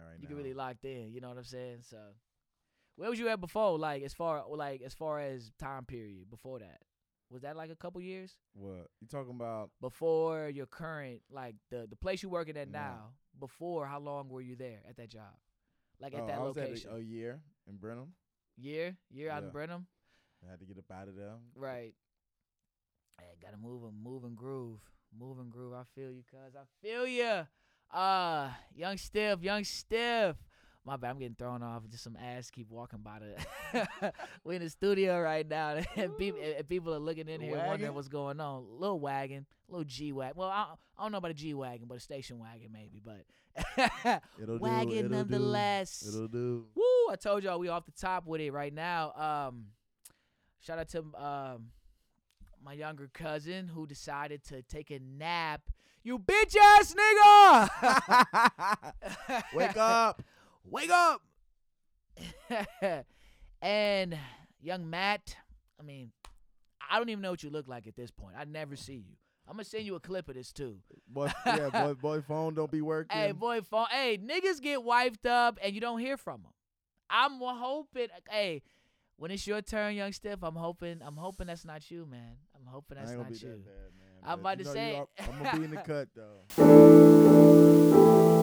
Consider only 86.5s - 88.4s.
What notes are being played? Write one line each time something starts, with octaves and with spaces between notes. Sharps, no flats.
E3 A3 D4 A4
E3 A3 D4 A4
E3 A3 E4 G4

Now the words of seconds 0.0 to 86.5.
right you now. You can really locked in. You know what I'm saying? So, where was you at before? Like as far like as far as time period before that, was that like a couple years What you talking about? before your current like the the place you're working at No. now? Before how long were you there at that job? Like at oh, that I was location? at a, a year in Brenham. year year out in Brenham, I had to get up out of there. right? I gotta move and move and groove, move and groove. I feel you, cuz I feel you. Uh, young stiff, young stiff. My bad, I'm getting thrown off. Just some ass keep walking by the. we in the studio right now, and people, and people are looking in here Wagon? wondering what's going on. Little wagon, little G wagon. Well, I, I don't know about a G wagon, but a station wagon maybe. But It'll wagon do. It'll nonetheless. Do. It'll do. Woo! I told y'all we off the top with it right now. Um, shout out to um my younger cousin who decided to take a nap. You bitch ass nigga! Wake up. Wake up! and young Matt, I mean, I don't even know what you look like at this point. I never see you. I'm gonna send you a clip of this too. Boy, yeah, boy, boy, phone don't be working. Hey, boy, phone. Hey, niggas get wiped up and you don't hear from them. I'm hoping. Hey, when it's your turn, young Stiff, I'm hoping. I'm hoping that's not you, man. I'm hoping I that's ain't not be you. that bad, man. I'm about to know say- are- I'm gonna be in the cut though.